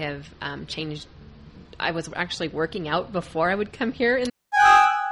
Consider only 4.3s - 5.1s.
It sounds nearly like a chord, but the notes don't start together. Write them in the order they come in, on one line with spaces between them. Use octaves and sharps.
G#5 G5 F#6 D#6 E6